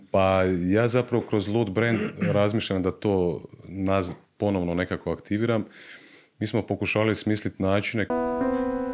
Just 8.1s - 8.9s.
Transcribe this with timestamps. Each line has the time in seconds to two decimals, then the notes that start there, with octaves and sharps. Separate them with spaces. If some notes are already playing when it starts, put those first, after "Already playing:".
Already playing: B3 E4
8.41 C4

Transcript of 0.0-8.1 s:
pa ja zapravo kroz Load Brand razmišljam da to naz ponovno nekako aktiviram. Mi smo pokušali smisliti načine